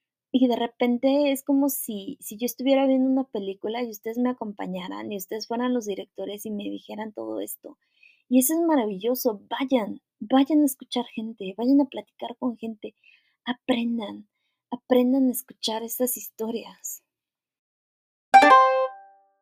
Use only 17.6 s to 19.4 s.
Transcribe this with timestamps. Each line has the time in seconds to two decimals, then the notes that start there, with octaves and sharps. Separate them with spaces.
18.34 G5
18.42 D4
18.50 C5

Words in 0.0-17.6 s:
y de repente es como si, si yo estuviera viendo una película y ustedes me acompañaran y ustedes fueran los directores y me dijeran todo esto. Y eso es maravilloso. Vayan, vayan a escuchar gente, vayan a platicar con gente, aprendan, aprendan a escuchar estas historias.